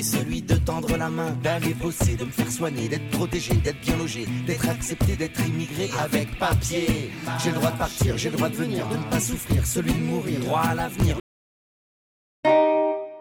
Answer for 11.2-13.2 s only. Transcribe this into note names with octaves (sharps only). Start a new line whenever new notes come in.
D#4 F4 G4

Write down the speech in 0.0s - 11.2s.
celui de tendre la main, d'aller bosser, de me faire soigner, d'être protégé, d'être bien logé, d'être accepté, d'être immigré avec papier. J'ai le droit de partir, j'ai le droit de venir, de ne pas souffrir, celui de mourir, droit à l'avenir,